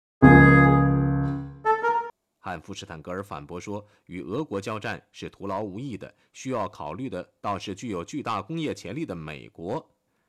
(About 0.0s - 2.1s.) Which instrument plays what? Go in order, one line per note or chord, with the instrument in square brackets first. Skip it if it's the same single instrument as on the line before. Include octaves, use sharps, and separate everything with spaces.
[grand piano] C#2 C#3 F3 A#3 [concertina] G#4
[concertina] A4
A#4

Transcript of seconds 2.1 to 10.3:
汉夫施坦格尔反驳说：“与俄国交战是徒劳无益的，需要考虑的倒是具有巨大工业潜力的美国。